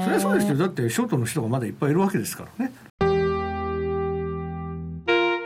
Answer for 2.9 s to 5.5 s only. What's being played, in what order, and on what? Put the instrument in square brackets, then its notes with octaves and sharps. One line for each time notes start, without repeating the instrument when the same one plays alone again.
[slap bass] E2 E3 G#3 [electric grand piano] G4
[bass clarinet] F4 [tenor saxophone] A#4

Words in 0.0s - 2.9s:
それはそうですよ。だってショートの人がまだいっぱいいるわけですからね。